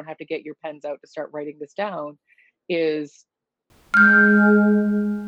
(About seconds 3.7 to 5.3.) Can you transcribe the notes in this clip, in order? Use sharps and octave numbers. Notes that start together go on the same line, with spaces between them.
G#3 F6 G6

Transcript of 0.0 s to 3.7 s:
have to get your pens out to start writing this down is